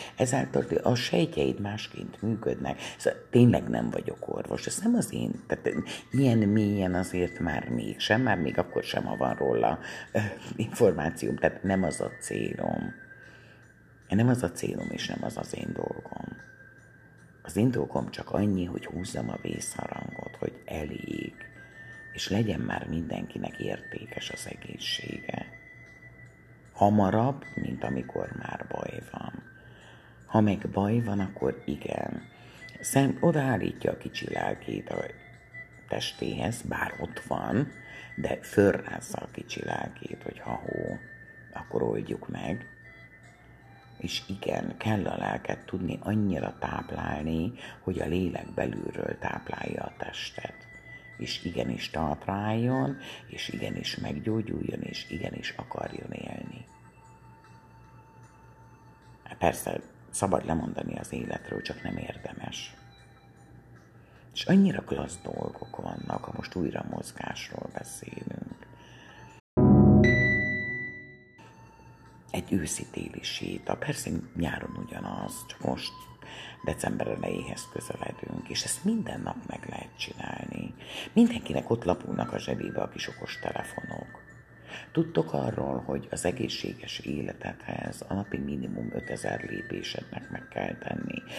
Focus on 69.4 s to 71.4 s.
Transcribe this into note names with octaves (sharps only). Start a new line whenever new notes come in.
C#2 G2 B2
B6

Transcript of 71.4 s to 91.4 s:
egy őszi téli séta, persze nyáron ugyanaz, csak most december elejéhez közeledünk, és ezt minden nap meg lehet csinálni. Mindenkinek ott lapulnak a zsebébe a kis okos telefonok. Tudtok arról, hogy az egészséges életedhez a napi minimum 5000 lépésednek meg kell tenni.